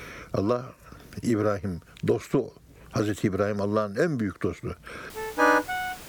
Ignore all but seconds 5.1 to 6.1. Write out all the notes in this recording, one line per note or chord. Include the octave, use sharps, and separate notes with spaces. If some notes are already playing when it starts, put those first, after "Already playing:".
A4
D4 D#4 B4 G#5
F#5